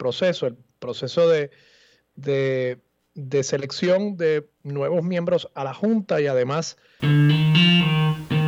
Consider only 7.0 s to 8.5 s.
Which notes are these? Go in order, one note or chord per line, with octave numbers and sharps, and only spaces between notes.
D3
D#3
F3
D#3
D#3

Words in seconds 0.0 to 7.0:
proceso, el proceso de, de, selección de nuevos miembros a la Junta y además